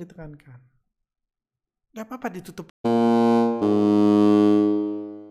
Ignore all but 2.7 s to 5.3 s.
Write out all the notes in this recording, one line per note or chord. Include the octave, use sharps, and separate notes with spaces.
A#2
G#2